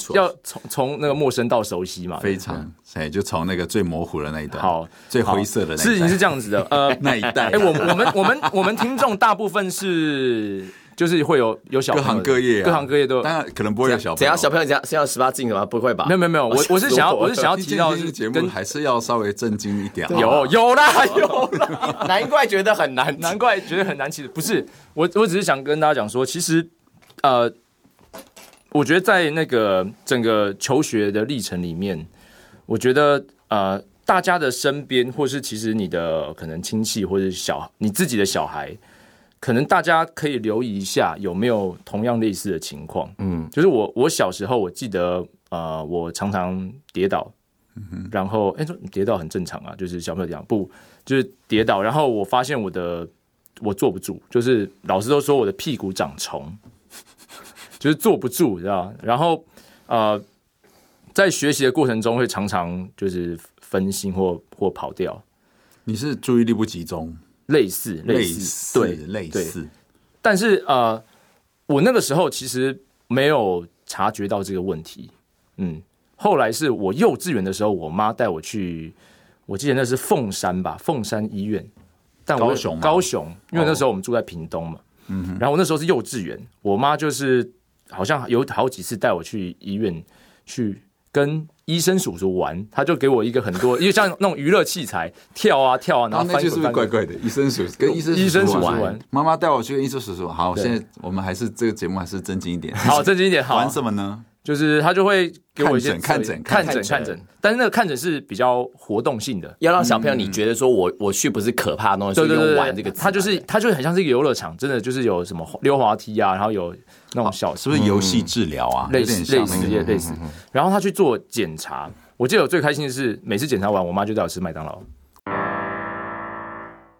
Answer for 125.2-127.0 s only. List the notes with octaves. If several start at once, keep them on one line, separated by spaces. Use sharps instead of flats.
A1 G2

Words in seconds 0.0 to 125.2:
要从从那个陌生到熟悉嘛，非常，哎，就从那个最模糊的那一段，好，最灰色的那一段。事情是这样子的，呃， 那一代，哎，我我们我们我们听众大部分是。就是会有有小各行各业，各行各业都当然可能不会有小朋友。怎样小朋友这样是要十八禁的吗？不会吧？没有没有没有，我我是想要我是想要提到是节目还是要稍微正经一点。有有啦有啦， 难怪觉得很难，难怪觉得很难。其实不是我，我只是想跟大家讲说，其实呃，我觉得在那个整个求学的历程里面，我觉得呃，大家的身边或是其实你的可能亲戚或者小你自己的小孩。可能大家可以留意一下有没有同样类似的情况。嗯，就是我我小时候我记得，呃，我常常跌倒，嗯、然后哎，说跌倒很正常啊，就是小朋友这样，不就是跌倒，然后我发现我的我坐不住，就是老师都说我的屁股长虫，就是坐不住，知道？然后呃，在学习的过程中会常常就是分心或或跑掉。你是注意力不集中？类似，类似，对，类似。但是呃，我那个时候其实没有察觉到这个问题。嗯，后来是我幼稚园的时候，我妈带我去，我记得那是凤山吧，凤山医院。但我高雄，高雄，因为那时候我们住在屏东嘛。嗯哼。然后我那时候是幼稚园，我妈就是好像有好几次带我去医院去跟。医生叔叔玩，他就给我一个很多， 因为像那种娱乐器材，跳啊跳啊，然后翻就是不是怪怪的？医生叔叔跟医生医生叔叔玩，妈妈带我去跟医生叔叔。好，现在我们还是这个节目还是正经一点。好，正经一点。好， 玩什么呢？就是他就会给我一些看诊、看诊、看诊。但是那个看诊是比较活动性的，要让小朋友你觉得说我我去不是可怕的东西，对对对，玩这个。他就是他就很像是一个游乐场，真的就是有什么溜滑梯啊，然后有那种小是不是游戏治疗啊？类似类似类似。然后他去做检查。我记得我最开心的是，每次检查完，我妈就带我吃麦当劳。